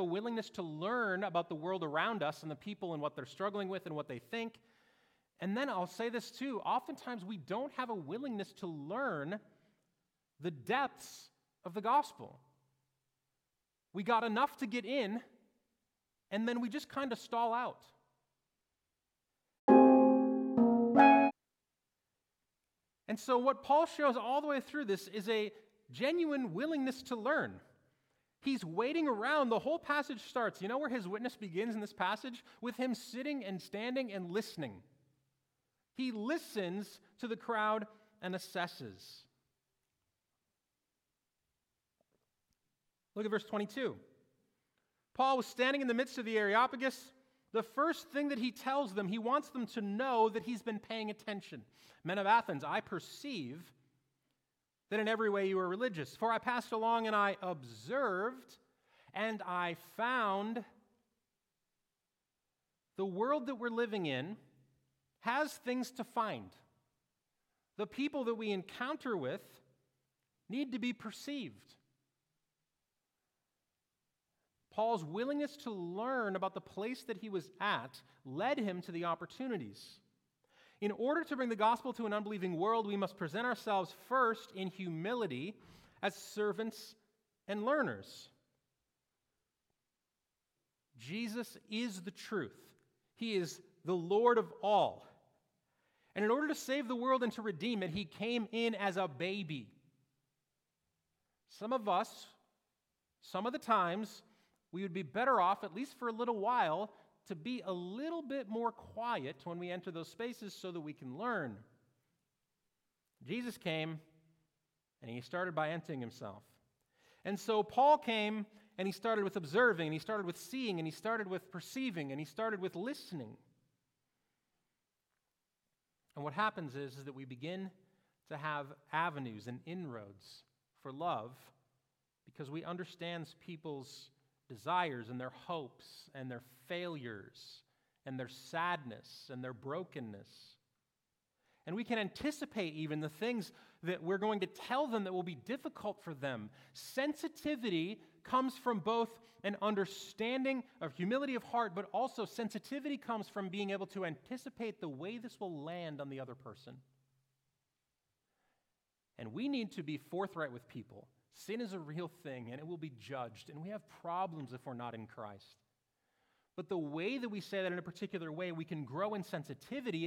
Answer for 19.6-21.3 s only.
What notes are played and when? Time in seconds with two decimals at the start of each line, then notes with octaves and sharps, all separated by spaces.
19.68 A3 C4 F#4 G4 C5 G#5
20.57 A#3
20.95 C#4 E5 F#5 G#5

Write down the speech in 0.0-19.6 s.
a willingness to learn about the world around us and the people and what they're struggling with and what they think. And then I'll say this too oftentimes we don't have a willingness to learn the depths of the gospel. We got enough to get in, and then we just kind of stall out.